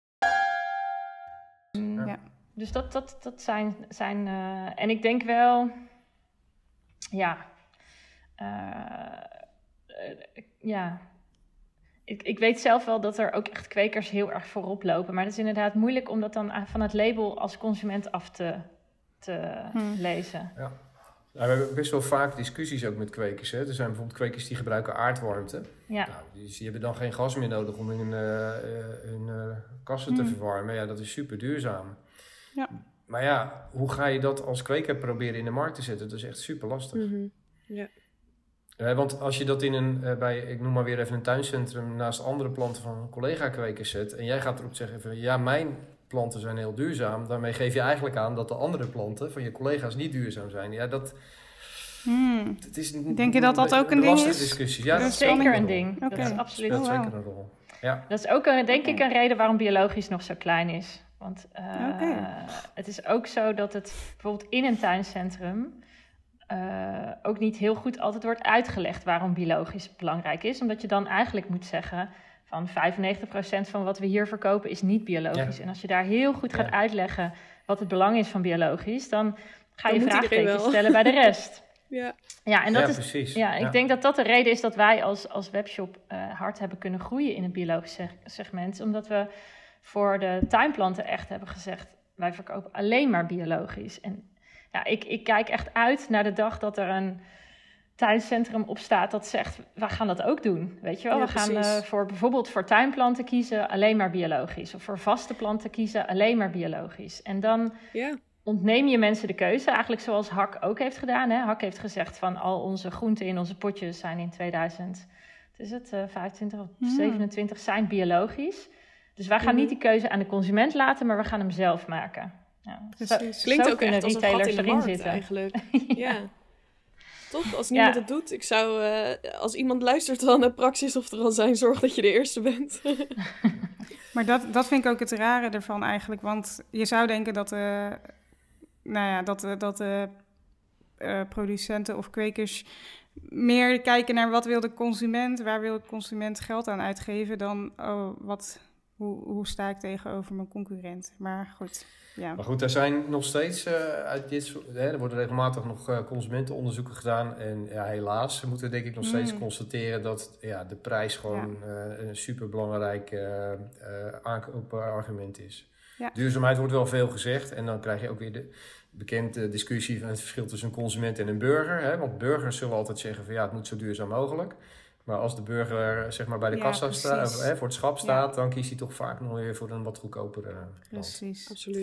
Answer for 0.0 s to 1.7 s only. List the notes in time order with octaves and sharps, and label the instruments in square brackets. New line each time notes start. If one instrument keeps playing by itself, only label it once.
[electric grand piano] F5 G5 G#6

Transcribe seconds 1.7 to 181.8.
Ehm, Ja. Dus dat, dat, dat zijn. zijn eh, en ik denk wel. Ja. eh, eh, ja. Ik, ik weet zelf wel dat er ook echt kwekers heel erg voorop lopen. Maar het is inderdaad moeilijk om dat dan van het label als consument af te, te Hmm. lezen. Ja. Nou, we hebben best wel vaak discussies ook met kwekers. Hè. Er zijn bijvoorbeeld kwekers die gebruiken aardwarmte. Ja, Nou, die, die hebben dan geen gas meer nodig om hun, hun eh, kassen te Hmm. verwarmen. Ja, dat is super duurzaam. Ja. Maar ja, hoe ga je dat als kweker proberen in de markt te zetten? Dat is echt super lastig. Mhm. Eh, want als je dat in een, eh, bij, ik noem maar weer even een tuincentrum, naast andere planten van collega-kwekers zet. En jij gaat erop zeggen van, ja, mijn planten zijn heel duurzaam. Daarmee geef je eigenlijk aan dat de andere planten van je collega's niet duurzaam zijn. Ja, dat, Hmm. dat is een, Denk je dat dat ook een ding lastige is? discussie. Ja, Dat dat dat is zeker een- ding. Dat is absoluut. speelt Oh, wauw. zeker een rol. Ja. Dat is ook, een, denk ik, een reden waarom biologisch nog zo klein is. Want eh, het is ook zo dat het bijvoorbeeld in een tuincentrum eh, ook niet heel goed altijd wordt uitgelegd waarom biologisch belangrijk is. Omdat je dan eigenlijk moet zeggen van 95% van wat we hier verkopen is niet biologisch. Ja. En als je daar heel goed gaat Ja. uitleggen wat het belang is van biologisch, dan ga Dan je vraagtekens wel. stellen bij de rest. Ja. Ja, en dat ja, is precies. ja, ik denk dat dat de reden is dat wij als, als webshop eh, hard hebben kunnen groeien in het biologische seg- segment. Omdat we voor de tuinplanten echt hebben gezegd, wij verkopen alleen maar biologisch. En ja, ik, ik kijk echt uit naar de dag dat er een tuincentrum op staat dat zegt, we gaan dat ook doen. Weet je wel, Ja, we gaan eh, voor bijvoorbeeld voor tuinplanten kiezen alleen maar biologisch. Of voor vaste planten kiezen alleen maar biologisch. En dan Ja. ontneem je mensen de keuze. Eigenlijk zoals Hak ook heeft gedaan. Hè? Hak heeft gezegd van al onze groenten in onze potjes zijn in 2000, wat is het, eh 25 of Hmm. 27 zijn biologisch. Dus wij gaan Mhm. niet die keuze aan de consument laten, maar we gaan hem zelf maken. Ja, Precies. zo- Klinkt zo ook echt als een gat in de erin markt zitten. eigenlijk. ja. Toch? Als niemand Ja. het doet. Ik zou, eh, als iemand luistert dan naar Praxis of er al zijn, zorg dat je de eerste bent. Maar dat, dat vind ik ook het rare ervan eigenlijk. Want je zou denken dat, eh nou ja, dat, eh, dat de producenten of kwekers meer kijken naar wat wil de consument, waar wil de consument geld aan uitgeven, dan oh, wat, hoe, hoe sta ik tegenover mijn concurrent. Maar goed, ja. Maar goed, er zijn nog steeds uh, uit dit soort, hè, er worden regelmatig nog uh, consumentenonderzoeken gedaan. En ja, helaas moeten we denk ik nog steeds Mm. constateren dat ja, de prijs gewoon ja. uh, een superbelangrijk aankoopargument is. Ja. Duurzaamheid wordt wel veel gezegd. En dan krijg je ook weer de bekende discussie van het verschil tussen een consument en een burger. Hè? Want burgers zullen altijd zeggen van ja, het moet zo duurzaam mogelijk. Maar als de burger zeg maar, bij de Ja, kassa staat, hè, voor het schap staat, dan kiest hij toch vaak nog weer voor een wat goedkopere. Precies, Absoluut.